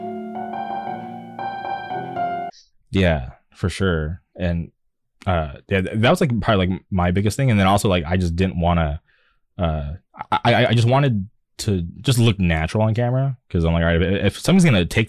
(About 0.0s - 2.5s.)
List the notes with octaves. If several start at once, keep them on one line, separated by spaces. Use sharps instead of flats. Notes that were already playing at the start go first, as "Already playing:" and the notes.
Already playing: A2 F#3 F5
F#5
G5
G5
A#2 F3 F#5
G5
G5
C3 F3 F#5
F5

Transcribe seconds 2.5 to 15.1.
yeah, for sure. And uh, yeah, that was like probably like my biggest thing. And then also like I just didn't want to. Uh, I I just wanted to just look natural on camera because I'm like, all right, if someone's gonna take